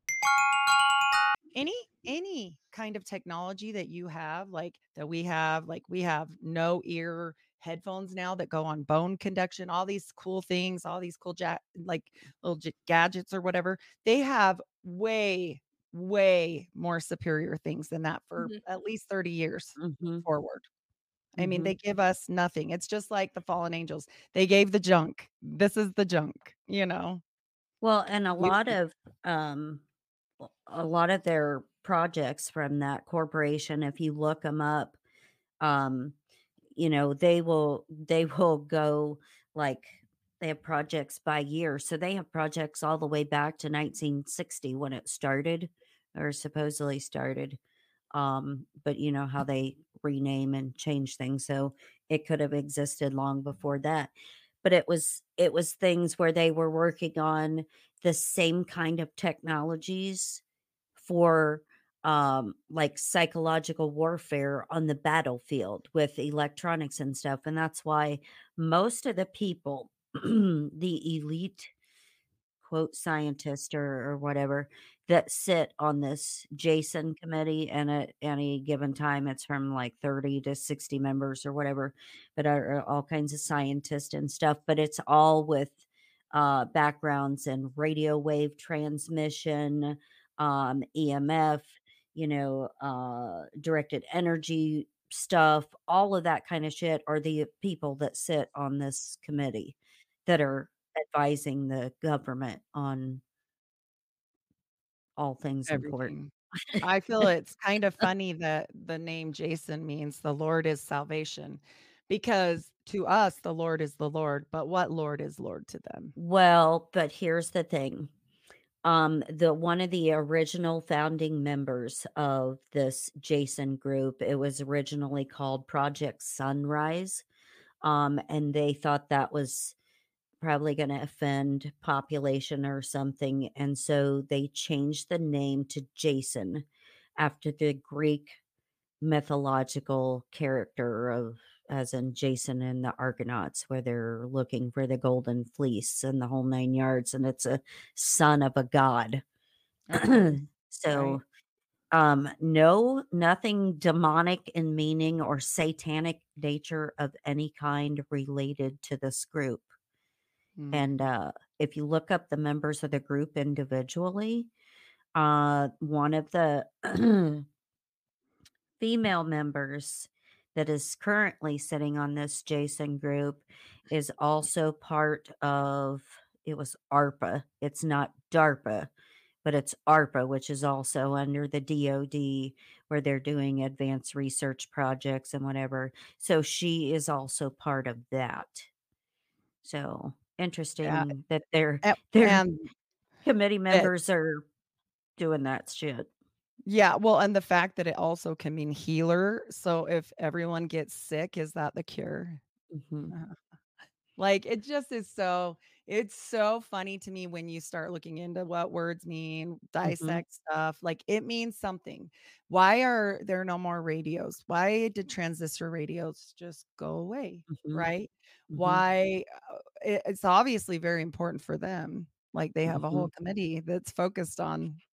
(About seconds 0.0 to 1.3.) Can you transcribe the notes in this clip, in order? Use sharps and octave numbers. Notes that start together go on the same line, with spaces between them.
C7
G#5 C#6 F6 C#7
D#7
F7
G#5 C#6 F6 F7
F#7
F7
D#7
G#5 D#6 F#6 A#6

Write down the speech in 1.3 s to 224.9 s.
Any any kind of technology that you have, like that we have, like we have no ear headphones now that go on bone conduction, all these cool things, all these cool ja- like little j- gadgets or whatever they have way way more superior things than that for Mhm. at least 30 years Mhm. forward i mean Mhm. they give us nothing it's just like the fallen angels they gave the junk this is the junk you know Well, and a lot of um a lot of their projects from that corporation if you look them up um you know, they will they will go like they have projects by year. So they have projects all the way back to 1960 when it started or supposedly started. Um but you know how they rename and change things. So it could have existed long before that. But it was it was things where they were working on the same kind of technologies for um like psychological warfare on the battlefield with electronics and stuff and that's why most of the people the elite quote scientist or, or whatever that sit on this jason committee and at any given time. It's from like 30 to 60 members or whatever but are all kinds of scientists and stuff but it's all with uh backgrounds in radio wave transmission um emf you know uh directed energy stuff all of that kind of shit are the people that sit on this committee that are advising the government on all things important. I feel it's kind of funny that the name Jason means the Lord is salvation because to us the Lord is the Lord, but what Lord is Lord to them? Well, but here's the thing. Um the one of the original founding members of this Jason group, it was originally called Project Sunrise. Um and they thought that was probably going to offend population or something. And so they changed the name to Jason after the Greek mythological character of as in Jason and the Argonauts, where they're looking for the golden fleece and the whole nine yards, and it's a son of a god. so right. um no nothing demonic in meaning or satanic nature of any kind related to this group Mm. And uh, if you look up the members of the group individually, uh, one of the female members that is currently sitting on this Jason group is also part of it was ARPA. It's not DARPA, but it's ARPA, which is also under the DoD where they're doing advanced research projects and whatever. So she is also part of that. So interesting yeah. that their their and committee members it, are doing that shit. Yeah, well, and the fact that it also can mean healer. So if everyone gets sick, is that the cure? Mm-hmm. Like it just is so it's so funny to me when you start looking into what words mean, mm-hmm. dissect mm-hmm. stuff. Like it means something. Why are there no more radios? Why did transistor radios just go away? Mm-hmm. Right? Mm-hmm. Why? Uh, it, it's obviously very important for them. Like they have a whole mm-hmm. committee that's focused on